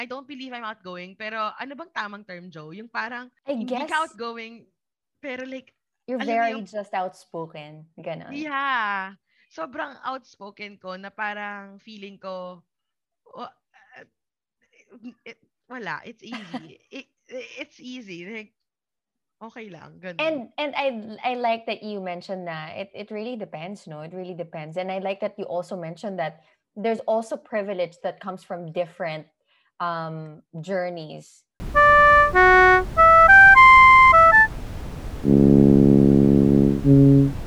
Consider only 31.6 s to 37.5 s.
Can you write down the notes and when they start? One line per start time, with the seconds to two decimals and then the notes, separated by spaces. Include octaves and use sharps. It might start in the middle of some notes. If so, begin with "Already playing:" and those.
31.76 D5
32.35 F#4
32.98 E5
33.29 G5
33.56 C6
34.13 E5
34.32 A5
35.25 C#2
36.85 C#3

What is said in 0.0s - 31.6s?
I don't believe I'm outgoing. Pero, ano bang tamang term, Joe? Yung parang, I hindi guess ka outgoing, pero like, you're very yung- just outspoken. Ganon. yeah, sobrang outspoken ko na parang feeling ko, oh, uh, it, wala, it's easy. it, it's easy. Like, okay lang, ganun. And and I I like that you mentioned that it it really depends, no? It really depends. And I like that you also mentioned that there's also privilege that comes from different um journeys